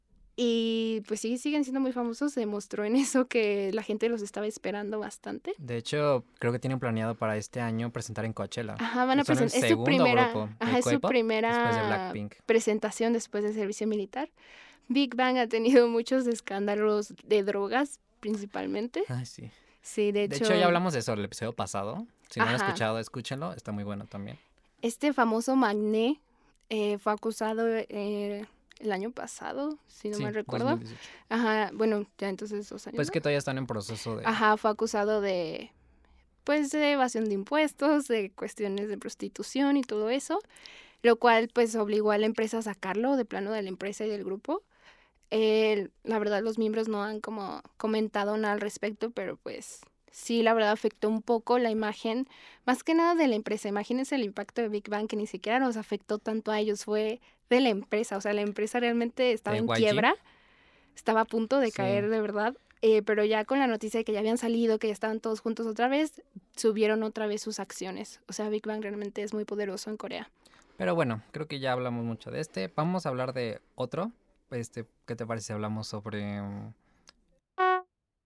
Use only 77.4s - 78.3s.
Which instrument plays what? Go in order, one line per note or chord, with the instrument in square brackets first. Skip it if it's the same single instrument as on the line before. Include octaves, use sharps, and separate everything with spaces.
[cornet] F#4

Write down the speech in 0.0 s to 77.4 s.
y pues sí, siguen siendo muy famosos. Se demostró en eso que la gente los estaba esperando bastante. De hecho, creo que tienen planeado para este año presentar en Coachella. Ajá, van a presentar. Es su primera, grupo ajá, es su primera de presentación después del servicio militar. Big Bang ha tenido muchos escándalos de drogas, principalmente. Ay, sí. Sí, de De hecho, hecho, ya hablamos de eso en el episodio pasado. Si no lo han escuchado, escúchenlo. Está muy bueno también. este famoso Magné eh, fue acusado eh, el año pasado, si no Sí, mal recuerdo. 2018. Ajá, bueno, ya entonces dos años. Pues ¿no? que todavía están en proceso de... Ajá, fue acusado de, pues, de evasión de impuestos, de cuestiones de prostitución y todo eso, lo cual, pues, obligó a la empresa a sacarlo de plano de la empresa y del grupo. Eh, la verdad, los miembros no han como comentado nada al respecto, pero pues sí, la verdad afectó un poco la imagen, más que nada de la empresa. Imagínense el impacto de Big Bang que ni siquiera nos afectó tanto a ellos, fue de la empresa. O sea, la empresa realmente estaba ¿De en YG? quiebra, estaba a punto de Sí. caer de verdad. eh, pero ya con la noticia de que ya habían salido, que ya estaban todos juntos otra vez, subieron otra vez sus acciones. O sea, Big Bang realmente es muy poderoso en Corea. Pero bueno, creo que ya hablamos mucho de este. Vamos a hablar de otro. Este, ¿Qué te parece si hablamos sobre um,